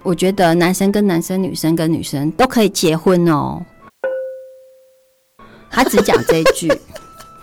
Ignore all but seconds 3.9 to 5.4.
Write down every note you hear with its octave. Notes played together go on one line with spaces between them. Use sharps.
C5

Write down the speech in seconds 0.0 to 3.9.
我觉得男生跟男生、女生跟女生都可以结婚哦。”